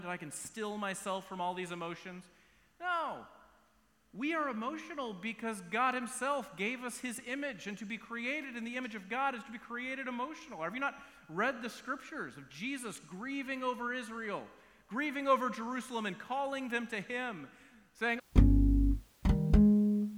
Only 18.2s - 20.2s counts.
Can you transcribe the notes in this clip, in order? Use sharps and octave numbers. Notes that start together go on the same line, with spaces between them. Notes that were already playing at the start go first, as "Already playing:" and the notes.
G1 C#4
D#3 G3
G#3